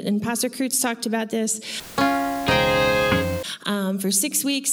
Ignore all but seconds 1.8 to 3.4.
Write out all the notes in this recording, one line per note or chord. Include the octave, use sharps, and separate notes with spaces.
C#4 F4
E1 C#2 D#4 G#4 C5 G5
F2 E3 C#4